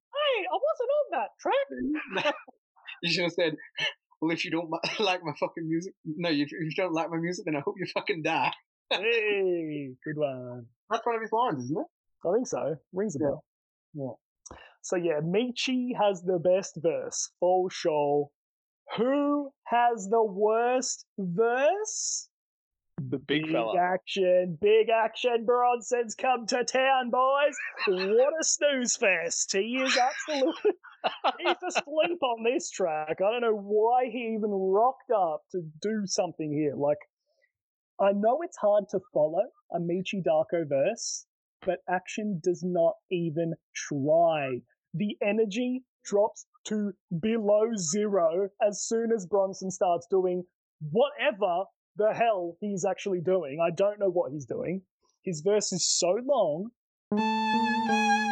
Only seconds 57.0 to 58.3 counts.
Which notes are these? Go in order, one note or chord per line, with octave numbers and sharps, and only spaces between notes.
G#3
A3 A5
A#3
A3 G#5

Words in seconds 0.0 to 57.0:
Hey, I wasn't on that track. you should have said, well, if you don't like my fucking music, no, you, if you don't like my music, then I hope you fucking die. hey, good one. That's one of his lines, isn't it? I think so. Rings a Yeah. bell. Yeah. So yeah, Meechy has the best verse, for sure. Who has the worst verse? The big fella. action, big action. Bronson's come to town, boys. What a snooze fest. He is absolutely. He's asleep on this track. I don't know why he even rocked up to do something here. Like, I know it's hard to follow a Meechy Darko verse, but action does not even try. The energy drops to below zero as soon as Bronson starts doing whatever the hell he's actually doing. I don't know what he's doing. His verse is so long,